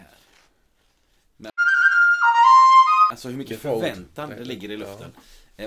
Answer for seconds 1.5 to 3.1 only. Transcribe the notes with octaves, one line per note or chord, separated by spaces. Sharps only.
F6
G6
F6
G6
F6
A#5
A#5
C6
D#6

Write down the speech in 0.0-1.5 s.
här. Men